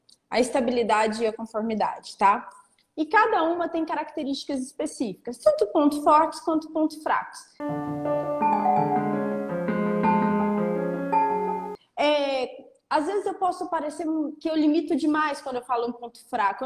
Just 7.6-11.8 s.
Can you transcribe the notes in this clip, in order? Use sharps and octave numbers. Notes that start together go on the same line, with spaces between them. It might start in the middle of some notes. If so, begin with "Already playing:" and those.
Already playing: D4
D3
D3
D4
D4
G#3 A5
G#5
G#4
F#5
D3 G#5
G#3
C#4
C#4
F3
G#3
F3
G#3 A5
G#3
G#4
F3
C#4
C#4
G#4 A5
F#3
G#4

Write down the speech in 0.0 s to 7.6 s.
a estabilidade e a conformidade, tá? E cada uma tem características específicas, tanto pontos fortes quanto pontos fracos.